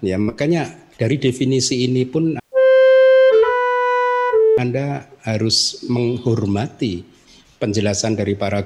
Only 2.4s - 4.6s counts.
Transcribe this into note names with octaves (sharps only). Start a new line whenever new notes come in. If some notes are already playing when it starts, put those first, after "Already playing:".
C5
A4
B4
A4